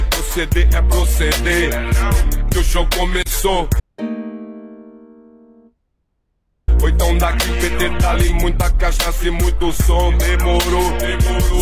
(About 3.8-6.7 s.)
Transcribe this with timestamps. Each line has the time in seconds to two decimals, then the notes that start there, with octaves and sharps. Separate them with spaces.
3.98 A3 A#3 D#4 G4 D#5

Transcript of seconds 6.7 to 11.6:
Ou então daqui PT dali, muita cachaça e muito som. Demorou, demorou.